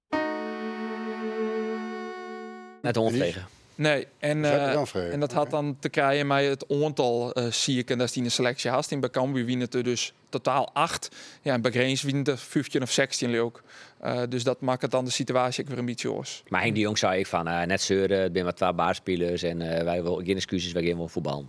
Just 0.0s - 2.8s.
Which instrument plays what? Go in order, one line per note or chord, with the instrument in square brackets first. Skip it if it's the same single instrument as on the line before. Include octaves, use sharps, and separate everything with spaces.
[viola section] A3 [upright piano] D#4 [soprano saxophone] F#4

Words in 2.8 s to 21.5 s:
Staat net. Nee, en, eh, vrij. en dat had dan te krijgen met het aantal uh, zie ik en dat is die een selectie had. In bij Cambuur winnen het er dus totaal acht. Ja, en bij Greens winnen het er 15 of 16 ook. Uh, dus dat maakt het dan de situatie ook weer een beetje oors. Maar Henk de Jong zei ik van, eh, net zeuren, het zijn maar twee baarspelers en eh, wij willen geen excuses, wij gaan wel voetballen.